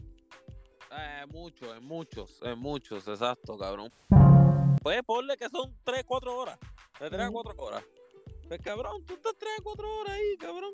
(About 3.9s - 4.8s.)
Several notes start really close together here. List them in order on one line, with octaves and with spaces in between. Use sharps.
G3 C#3 F3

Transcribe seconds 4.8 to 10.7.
Pues ponle que son 3, 4 horas. De 3 a 4 horas. Pues cabrón, tú estás 3 a 4 horas ahí, cabrón.